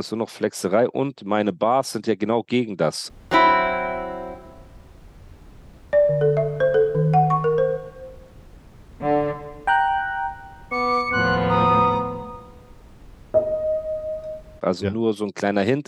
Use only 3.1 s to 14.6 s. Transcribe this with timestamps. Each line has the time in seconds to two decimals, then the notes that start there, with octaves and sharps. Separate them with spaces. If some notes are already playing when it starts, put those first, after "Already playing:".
3.31 F#3 C4 E4
5.93 D5
6.09 D3
6.21 A4
6.37 E5
6.60 C5
6.74 A4
6.95 D#3
7.14 F#5
7.30 C#6
7.44 A#4
7.58 C5
9.02 D3
9.67 G5 A#5 F#6
10.71 B3 D6 C#7
11.12 D#2 A2 F3 B3 C6 F#6
11.49 A#5 D#6
13.34 D#5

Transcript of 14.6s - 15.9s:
Also Ja. nur so ein kleiner Hint.